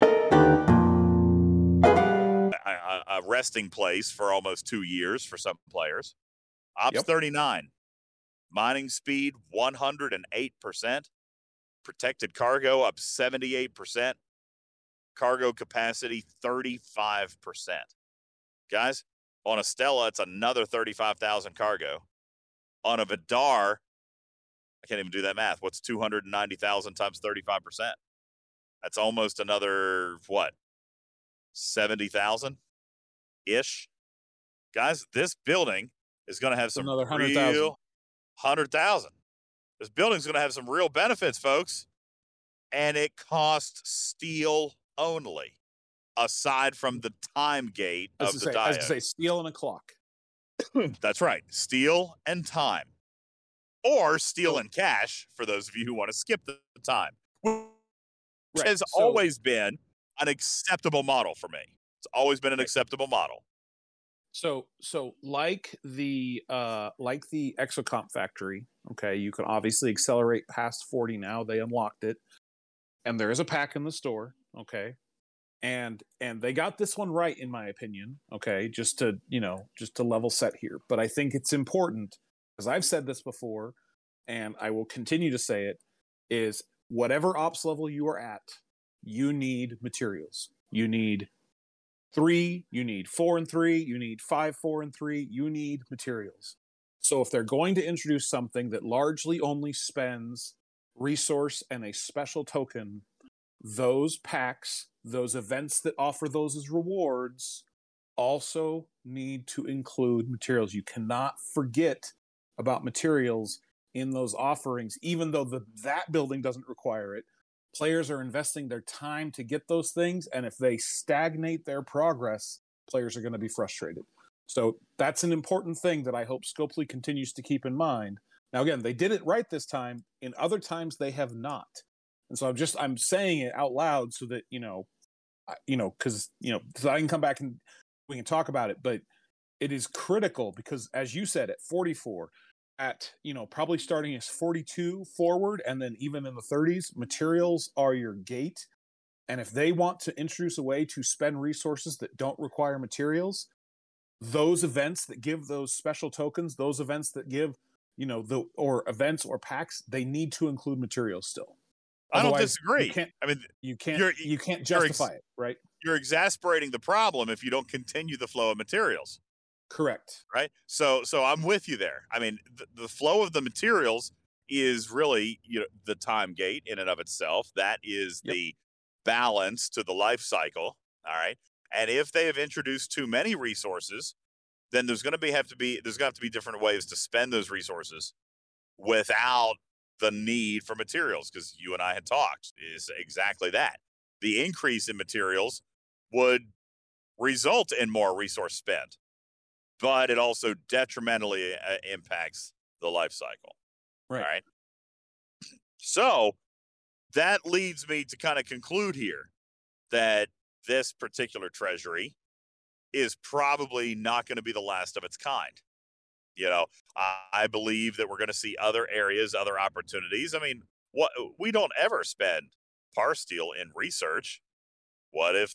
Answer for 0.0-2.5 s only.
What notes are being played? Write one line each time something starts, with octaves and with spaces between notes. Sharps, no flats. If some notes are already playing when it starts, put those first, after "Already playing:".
A4 A#4 D#5
D#2 D3 D#4 G4 B4 D5
F2 A#2
F4 G#4 A#4 B4 D#5 F5
G3 F5 F#5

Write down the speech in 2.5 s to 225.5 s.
a, a resting place for almost two years for some players. Ops Yep. 39, mining speed 108%, protected cargo up 78%, cargo capacity 35%. Guys, on a Stella, it's another 35,000 cargo. On a Vidar, I can't even do that math. What's 290,000 times 35%? That's almost another, what, 70,000 ish? Guys, this building is going to have some Another 100,000. real 100,000. This building's going to have some real benefits, folks. And it costs steel only, aside from the time gate of the say, as to diode. say, steel and a clock. That's right. Steel and time. Or steal and cash for those of you who want to skip the time, which Right, has so- always been an acceptable model for me. It's always been an acceptable model. So so like the uh like the Exocomp factory, okay, you can obviously accelerate past 40 now. They unlocked it. And there is a pack in the store, okay? And and they got this one right in my opinion, okay? Just to, you know, just to level set here. But I think it's important because I've said this before and I will continue to say it is whatever ops level you are at, you need materials. You need three, you need four and three, you need five, four and three, you need materials. So if they're going to introduce something that largely only spends resource and a special token, those packs, those events that offer those as rewards, also need to include materials. You cannot forget about materials in those offerings, even though the, that building doesn't require it players are investing their time to get those things and if they stagnate their progress players are going to be frustrated. So that's an important thing that i hope scopely continues to keep in mind. Now again they did it right this time in other times they have not. And so i'm just i'm saying it out loud so that you know you know because you know so i can come back and we can talk about it but it is critical because as you said at 44 at you know probably starting as 42 forward and then even in the 30s materials are your gate and if they want to introduce a way to spend resources that don't require materials those events that give those special tokens those events that give you know the or events or packs they need to include materials still I don't disagree. you can't- I mean, you can't You're- you can't you're ex- justify it right you're exasperating the problem if you don't continue the flow of materials. Correct right? So so I'm with you there. I mean, the, the flow of the materials is really you know the time gate in and of itself. That is Yep. the balance to the life cycle. All right. And if they have introduced too many resources, then there's going to be have to be there's going to have to be different ways to spend those resources without the need for materials because you and I had talked is exactly that. The increase in materials would result in more resource spend but it also detrimentally uh, impacts the life cycle. Right. All right. So that leads me to kind of conclude here that this particular treasury is probably not going to be the last of its kind. You know, I, I believe that we're going to see other areas, other opportunities. I mean, what we don't ever spend parsteel in research. What if